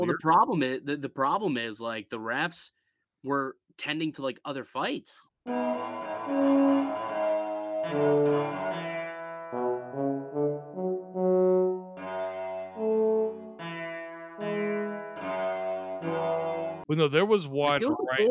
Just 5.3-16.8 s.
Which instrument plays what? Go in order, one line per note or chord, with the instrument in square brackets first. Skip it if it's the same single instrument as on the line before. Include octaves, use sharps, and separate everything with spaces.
[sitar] G#2 [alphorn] B3
[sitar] A2
G#2
A2
[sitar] G#2 [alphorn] C#4
[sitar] A2
G#2
A2
G#2
A2
G#2
E3
[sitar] F#2 [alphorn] D3
[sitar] B2
A2
F#2
E3
[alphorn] B2
C#3
D3
F#3
F#3
[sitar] F#2
[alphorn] A3
[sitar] E3
[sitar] E3 [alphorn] G#3
[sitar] G#2
F#2
[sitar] F#2 [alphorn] E3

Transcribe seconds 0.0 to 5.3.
well the problem is the, the problem is like the refs were tending to like other fights.